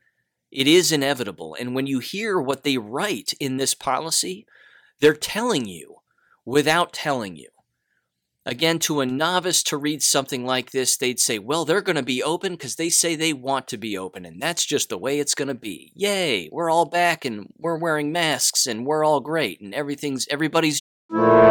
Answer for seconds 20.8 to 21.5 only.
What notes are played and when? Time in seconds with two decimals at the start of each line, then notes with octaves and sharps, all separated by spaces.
21.12 A#2 F3 A3 E4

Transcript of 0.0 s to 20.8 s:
It is inevitable. And when you hear what they write in this policy, they're telling you without telling you. Again, to a novice to read something like this, they'd say, well, they're going to be open because they say they want to be open, and that's just the way it's going to be. Yay, we're all back and we're wearing masks and we're all great and everything's everybody's